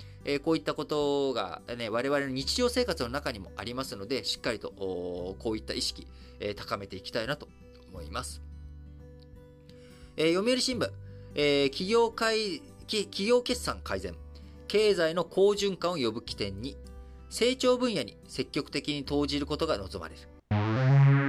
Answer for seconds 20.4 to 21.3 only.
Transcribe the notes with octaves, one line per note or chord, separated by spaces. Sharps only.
G#2
A2
C3
C#3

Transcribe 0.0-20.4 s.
え、こういったことがね、我々の日常生活の中にもありますので、しっかりと、こういった意識、え、高めていきたいなと思います。え、読売新聞、え、企業会、企業決算改善、経済の好循環を呼ぶ起点に、成長分野に積極的に投じることが望まれる。